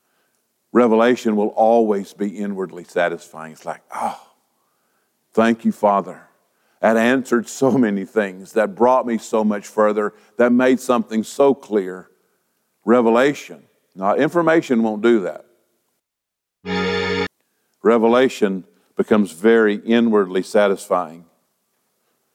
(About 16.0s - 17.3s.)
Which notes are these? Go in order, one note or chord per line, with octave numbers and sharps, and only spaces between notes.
F#2 G#4 A#4 A6 C#7